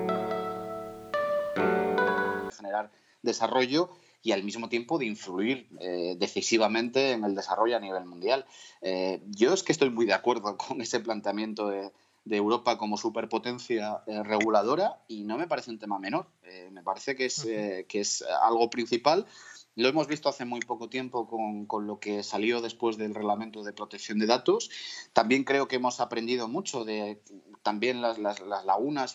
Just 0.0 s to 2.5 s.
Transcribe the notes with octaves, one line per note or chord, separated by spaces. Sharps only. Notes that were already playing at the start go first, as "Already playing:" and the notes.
Already playing: A2 F#3 A3
E5
E5
D5
G2 F#3 A3
B4
C#5
B4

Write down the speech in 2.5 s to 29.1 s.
generar desarrollo y al mismo tiempo de influir eh, decisivamente en el desarrollo a nivel mundial. Eh, yo es que estoy muy de acuerdo con ese planteamiento de, de Europa como superpotencia reguladora y no me parece un tema menor. Me parece que es, que es algo principal. Lo hemos visto hace muy poco tiempo con, con, lo que salió después del reglamento de protección de datos. También creo que hemos aprendido mucho de también las, las, las lagunas